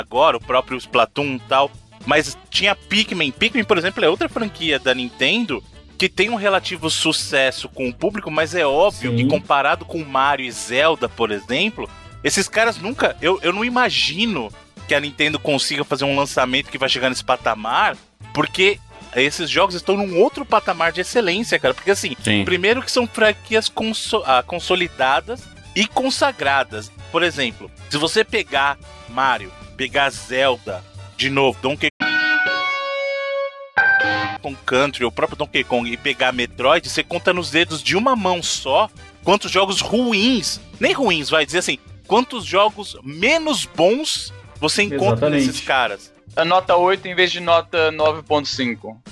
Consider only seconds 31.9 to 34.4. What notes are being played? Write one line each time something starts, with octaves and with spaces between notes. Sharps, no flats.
D#4 F#5
C#5
G5 G6
D#4 C5